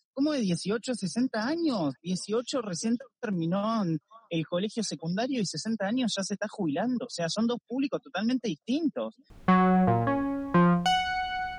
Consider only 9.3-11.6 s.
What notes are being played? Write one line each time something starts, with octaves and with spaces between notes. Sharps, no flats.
F#3
A#2
C#4
F3
F#5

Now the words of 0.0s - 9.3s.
¿Cómo de 18 a 60 años? 18 recién terminó el colegio secundario y 60 años ya se está jubilando. O sea, son dos públicos totalmente distintos.